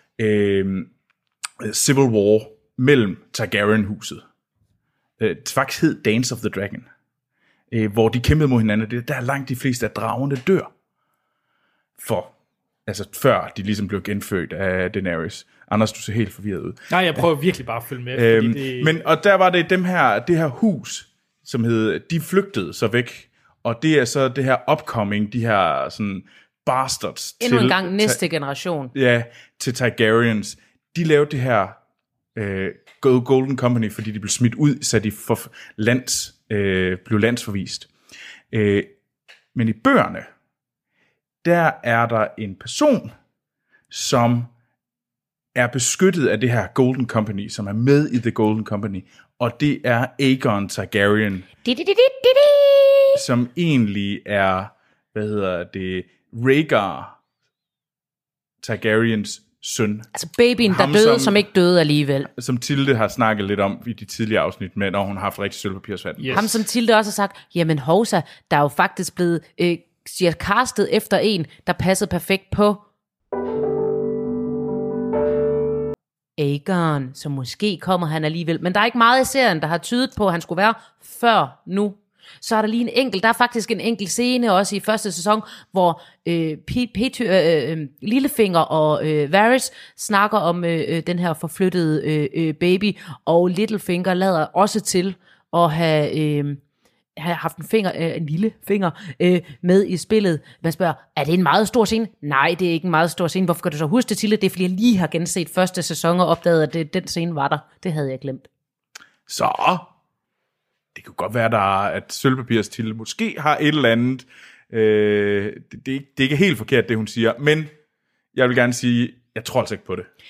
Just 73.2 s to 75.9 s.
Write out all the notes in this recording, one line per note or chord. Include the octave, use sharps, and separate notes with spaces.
E2 G4 B4
A4
D3
G4
G3 A4
B3
E2
D3
G3
B3
D2 A4 D5
D3
B3